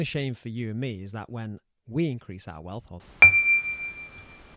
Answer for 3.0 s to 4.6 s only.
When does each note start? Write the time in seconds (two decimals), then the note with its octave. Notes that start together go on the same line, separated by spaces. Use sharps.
3.22 D7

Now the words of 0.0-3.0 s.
shame for you and me is that when we increase our wealth, or